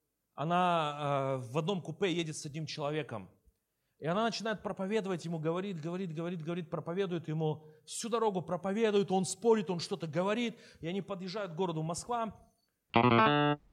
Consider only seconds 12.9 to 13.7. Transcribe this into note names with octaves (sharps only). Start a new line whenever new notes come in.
A#2
B2
A#2
A3
D3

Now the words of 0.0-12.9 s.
она э, в одном купе едет с одним человеком. И она начинает проповедовать ему, говорит, говорит, говорит, говорит, проповедует ему, всю дорогу проповедует, он спорит, он что-то говорит, и они подъезжают к городу Москва,